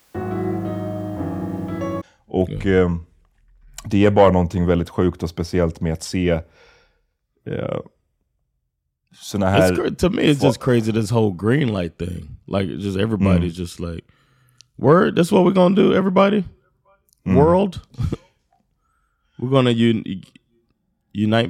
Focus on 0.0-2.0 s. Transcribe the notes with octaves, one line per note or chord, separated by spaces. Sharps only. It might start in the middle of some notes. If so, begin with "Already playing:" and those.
G#1 G#2 F#3 F#4
E4
D#4
G#1 F#2 E3
E4
C#5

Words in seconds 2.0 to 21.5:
Och yeah. eh, det är bara någonting väldigt sjukt och speciellt med att se eh, såna här... It's, to me it's just crazy this whole green light thing. Like just everybody's mm. just like, word, that's what we're gonna do everybody? Mm. World? we're gonna un unite